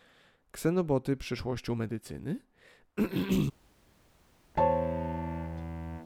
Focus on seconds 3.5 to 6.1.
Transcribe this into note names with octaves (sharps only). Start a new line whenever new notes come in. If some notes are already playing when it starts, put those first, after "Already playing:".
E2 C5 C#5 A5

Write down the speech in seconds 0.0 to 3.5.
Ksenoboty przyszłością medycyny?